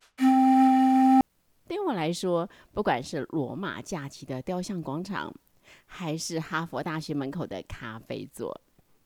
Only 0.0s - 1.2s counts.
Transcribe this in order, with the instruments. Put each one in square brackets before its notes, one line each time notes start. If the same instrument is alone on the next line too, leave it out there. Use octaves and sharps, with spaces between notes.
[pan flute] C4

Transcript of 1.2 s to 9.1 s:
对我来说，不管是罗马假期的雕像广场，还是哈佛大学门口的咖啡座，